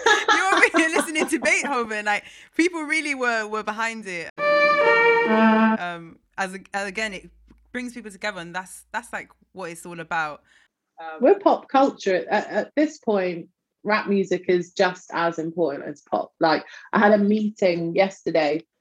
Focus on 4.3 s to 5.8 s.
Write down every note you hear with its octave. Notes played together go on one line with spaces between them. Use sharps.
D5
A#4
A3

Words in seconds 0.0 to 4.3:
You're over listening to Beethoven?" Like people really were were behind it.